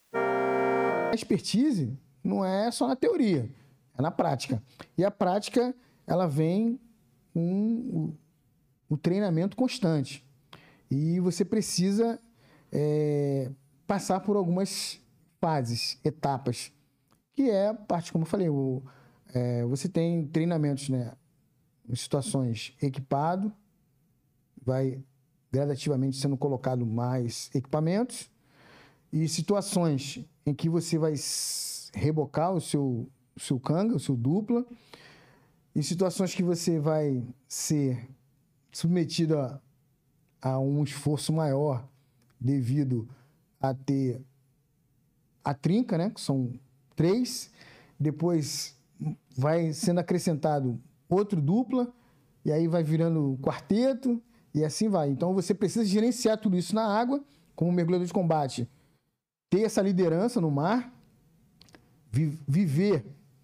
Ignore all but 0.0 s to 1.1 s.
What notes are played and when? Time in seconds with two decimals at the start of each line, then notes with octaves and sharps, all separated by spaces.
0.14 C3 G3 A#3 A#4
0.88 A#2 F3 G#3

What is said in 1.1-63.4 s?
expertise, não é só na teoria, é na prática. E a prática, ela vem com o, o treinamento constante. E você precisa é, passar por algumas fases, etapas, que é parte, como eu falei, o, é, você tem treinamentos né, em situações equipado, vai gradativamente sendo colocado mais equipamentos, e situações em que você vai rebocar o seu, seu canga, o seu dupla, em situações que você vai ser submetido a, a um esforço maior devido a ter a trinca, né? Que são três. Depois vai sendo acrescentado outro dupla, e aí vai virando quarteto, e assim vai. Então você precisa gerenciar tudo isso na água, como mergulhador de combate. Ter essa liderança no mar, vi viver